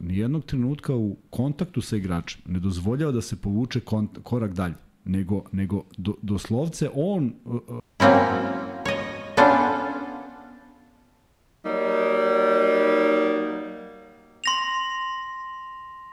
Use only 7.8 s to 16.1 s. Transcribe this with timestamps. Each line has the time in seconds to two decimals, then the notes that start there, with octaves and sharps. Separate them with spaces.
8.00 F#3 A#3 C4 C#4 E4
8.85 C#5 D#5
9.37 B3 C#4 D4 F4 A4 C5
11.64 F#3 G3 A#3 D#4
14.44 C6 A#6 F7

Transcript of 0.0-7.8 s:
ni jednog trenutka u kontaktu sa igračem ne dozvoljava da se povuče korak dalje, nego, nego do, doslovce on uh, uh,